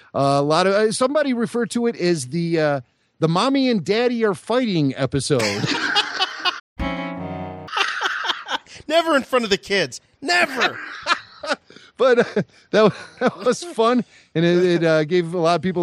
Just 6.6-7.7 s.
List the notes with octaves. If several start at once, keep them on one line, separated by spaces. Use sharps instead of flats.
F3 C4 C#4 D#4 E4
F#2 D#3